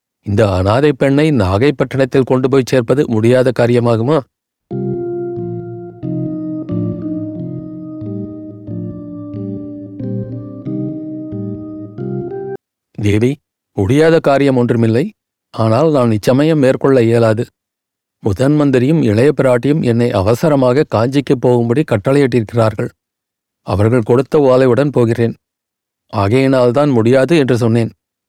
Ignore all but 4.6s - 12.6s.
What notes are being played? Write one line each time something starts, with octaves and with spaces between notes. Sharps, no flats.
C3 G3 F4
A#2 F3
C3 F3 D#4
A2 F3 D4
D#4
C3 F3
A2 G3
A2 F3 D4
A2 G3
A#2 G3 C4
D4
C3 D#3 G3 D#4
A2 G3
C3 G3 F4
G4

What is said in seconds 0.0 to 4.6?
இந்த அனாதை பெண்ணை நாகைப்பட்டினத்தில் கொண்டு போய் சேர்ப்பது முடியாத காரியமாகுமா?